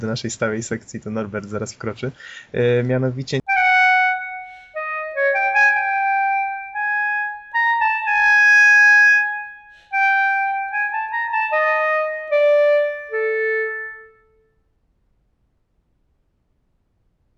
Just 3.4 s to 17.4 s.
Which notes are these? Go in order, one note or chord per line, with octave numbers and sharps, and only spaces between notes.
G5
F#5
D#5
C#5
G5
G#5
G5
G#5
A#5
A5
G#5
G5
G#5
A5
A#5
A5
D#5
D5
A4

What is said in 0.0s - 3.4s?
do naszej stałej sekcji, to Norbert zaraz wkroczy. Y, Mianowicie,